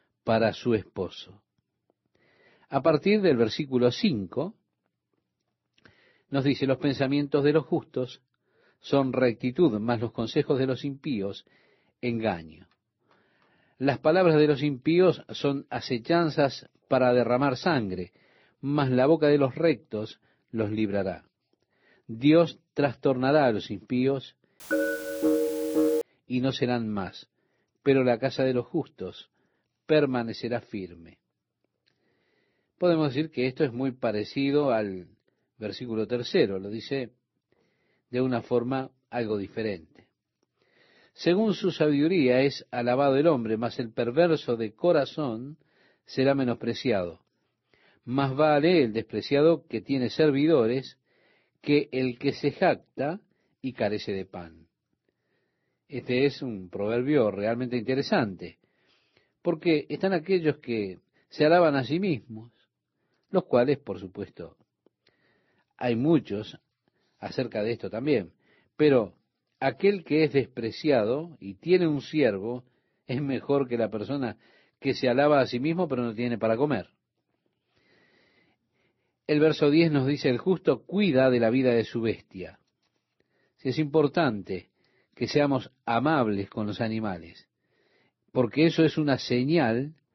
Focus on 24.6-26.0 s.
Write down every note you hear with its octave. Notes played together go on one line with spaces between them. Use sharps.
D#4 A#4 C#5 F#6
D#4 A#4 C#5
D#4 A#4 C#5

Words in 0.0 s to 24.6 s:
para su esposo. A partir del versículo 5, nos dice, los pensamientos de los justos son rectitud, mas los consejos de los impíos, engaño. Las palabras de los impíos son acechanzas para derramar sangre, mas la boca de los rectos los librará. Dios trastornará a los impíos